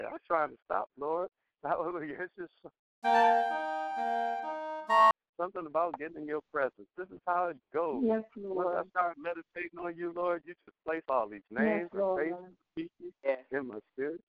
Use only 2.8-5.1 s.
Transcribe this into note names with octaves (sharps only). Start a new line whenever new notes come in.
A#3 G5
A5
G5
D#4
A#3
D#4
A3 A#5